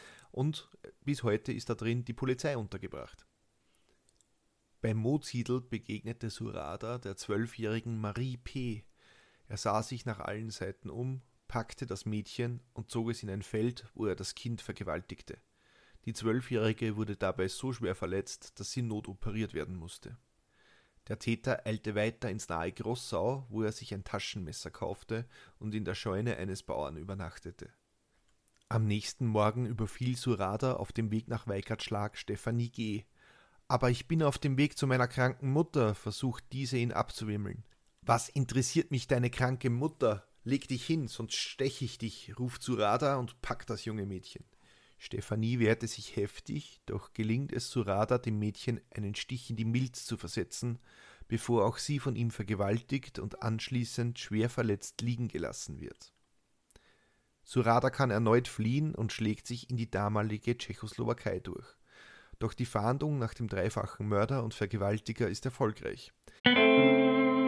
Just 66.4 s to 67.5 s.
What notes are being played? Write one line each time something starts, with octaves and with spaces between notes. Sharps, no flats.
B3
A3 C4
C#3